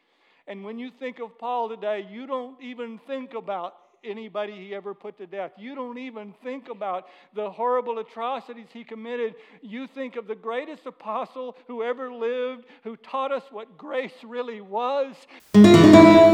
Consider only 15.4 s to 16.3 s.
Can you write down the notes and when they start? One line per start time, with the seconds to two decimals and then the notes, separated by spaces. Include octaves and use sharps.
15.54 G#3
15.64 F4
15.74 E3
15.84 D#4
15.93 E4